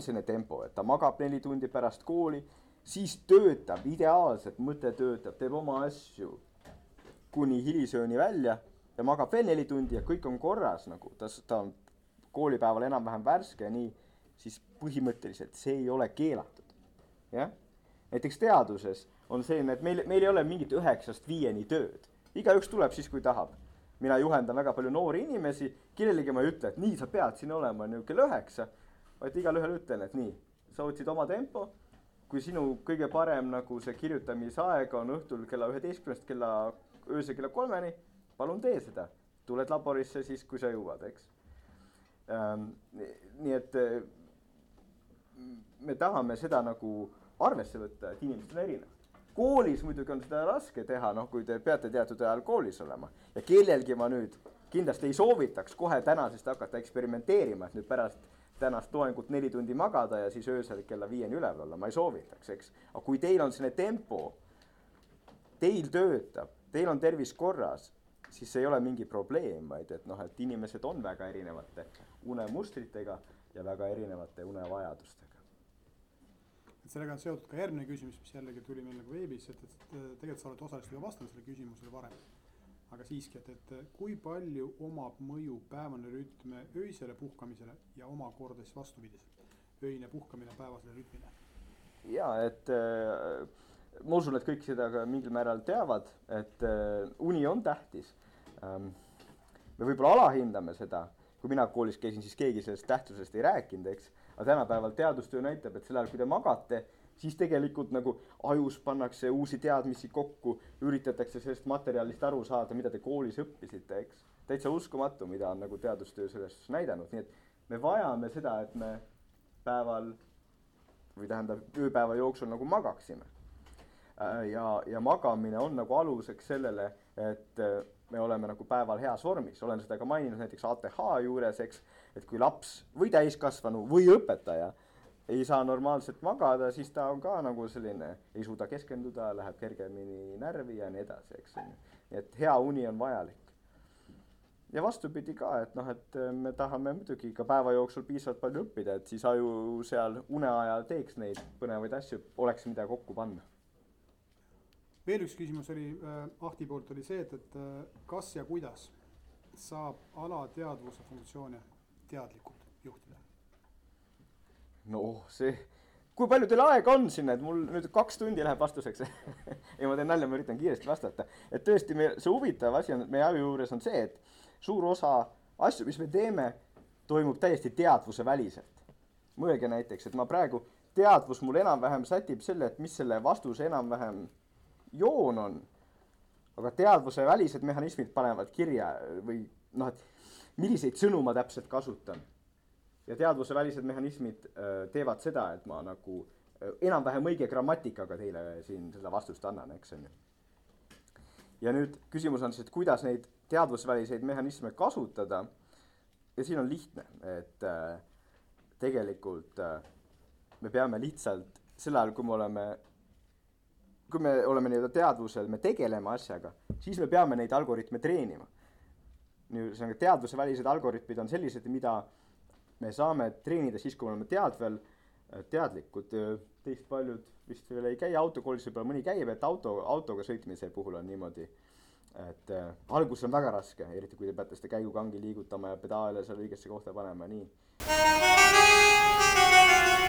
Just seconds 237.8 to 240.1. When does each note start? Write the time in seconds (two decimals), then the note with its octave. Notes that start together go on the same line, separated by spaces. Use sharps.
237.88 D#4
238.04 D#4
238.21 F#4
238.37 G4
238.53 G#4
239.19 G4
239.35 F#4
239.51 F#4
239.68 F4
239.84 F#4